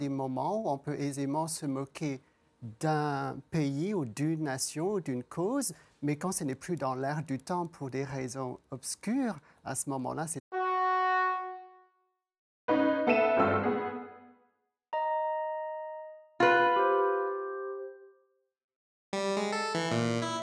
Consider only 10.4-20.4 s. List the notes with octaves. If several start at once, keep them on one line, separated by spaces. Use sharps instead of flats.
F#4
C#4 D#4 B4
B3 A4 B4 E5 D#7 E7
G#1 G2 C4 F4 A4 E6
B3 G#4
D#5 A#5
F4 B4 B5
G4 C5
G3
G#3
A4
E3
A#2
E4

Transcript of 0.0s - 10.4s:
des moments où on peut aisément se moquer d'un pays ou d'une nation ou d'une cause, mais quand ce n'est plus dans l'air du temps pour des raisons obscures, à ce moment-là, c'est